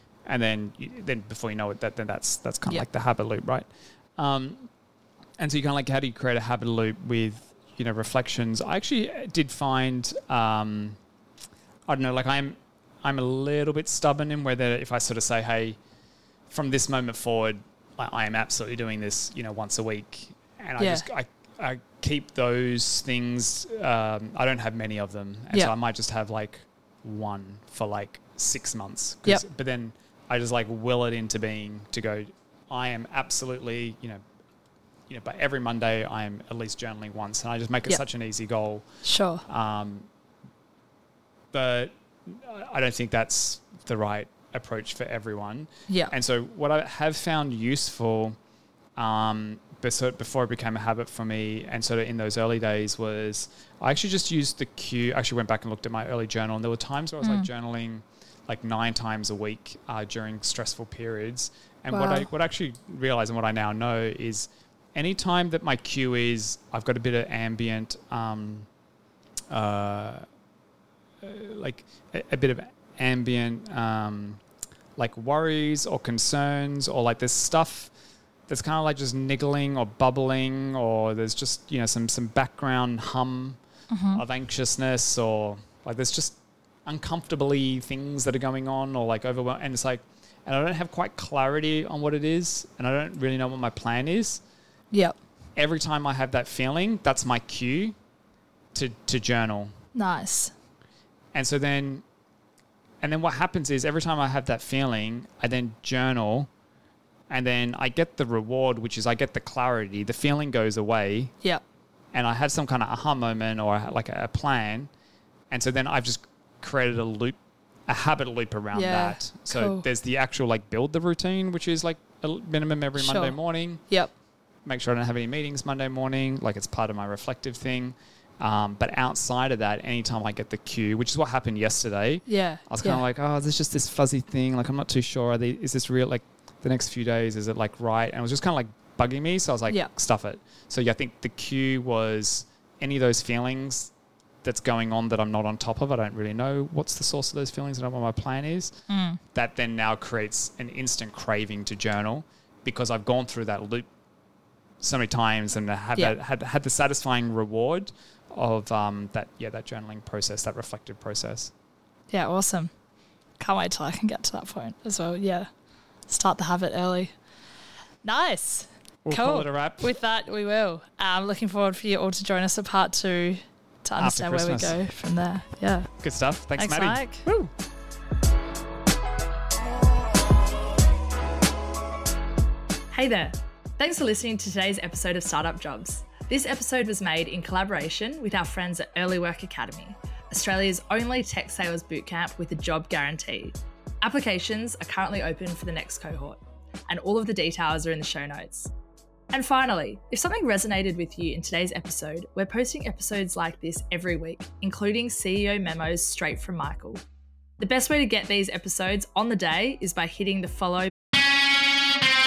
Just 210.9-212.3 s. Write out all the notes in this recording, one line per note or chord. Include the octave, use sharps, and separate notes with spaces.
C#4
C4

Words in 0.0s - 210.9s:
and then you, then before you know it, that then that's that's kind of Yeah. like the habit loop, right? Um, and so you kind of like, how do you create a habit loop with, you know, reflections? I actually did find, um, I don't know, like I'm, I'm a little bit stubborn in whether if I sort of say, hey, from this moment forward, I, I am absolutely doing this, you know, once a week, and I Yeah. just I, I keep those things. Um, I don't have many of them, and so I might just have like one for like six months. Yep. But then I just like will it into being to go. I am absolutely, you know, you know, but every Monday I am at least journaling once, and I just make it Yep. such an easy goal. Sure. Um, but I don't think that's the right approach for everyone. Yeah. And so, what I have found useful um, before it became a habit for me, and sort of in those early days, was I actually just used the cue. I actually went back and looked at my early journal, and there were times where I was like journaling like nine times a week uh, during stressful periods. And what I what I actually realized and what I now know is anytime that my cue is I've got a bit of ambient, um, uh, uh, like a, a bit of ambient, um, like worries or concerns or like this stuff that's kind of like just niggling or bubbling or there's just you know some some background hum of anxiousness or like there's just uncomfortably things that are going on or like overwhelm and it's like and I don't have quite clarity on what it is and I don't really know what my plan is Yep. every time I have that feeling that's my cue to to journal Nice. and so then, and then what happens is every time I have that feeling, I then journal, and then I get the reward, which is I get the clarity. The feeling goes away, Yep. and I have some kind of aha moment or like a plan, and so then I've just created a loop, a habit loop around Yeah, that. So cool. there's the actual like build the routine, which is like a minimum every Sure. Monday morning. Yep. Make sure I don't have any meetings Monday morning, like it's part of my reflective thing. Um, but outside of that, anytime I get the cue, which is what happened yesterday, Yeah. I was kind of yeah. like, oh, there's just this fuzzy thing. Like, I'm not too sure. Are they, is this real? Like, the next few days, is it like right? And it was just kind of like bugging me. So I was like, Yeah. stuff it. So yeah, I think the cue was any of those feelings that's going on that I'm not on top of. I don't really know what's the source of those feelings. I don't know what my plan is. Mm. That then now creates an instant craving to journal because I've gone through that loop so many times and had Yeah. that, had had the satisfying reward of um, that yeah that journaling process, that reflective process. Yeah, awesome. Can't wait till I can get to that point as well. Yeah. Start the habit early. Nice. We'll cool. call it a wrap. With that, we will. Um, looking forward for you all to join us at part two to understand where we go from there. Yeah. Good stuff. Thanks, Thanks, Maddie. Mike. Woo. Hey there. Thanks for listening to today's episode of Startup Jobs. This episode was made in collaboration with our friends at Earlywork Academy, Australia's only tech sales bootcamp with a job guarantee. Applications are currently open for the next cohort, and all of the details are in the show notes. And finally, if something resonated with you in today's episode, we're posting episodes like this every week, including CEO memos straight from Michael. The best way to get these episodes on the day is by hitting the follow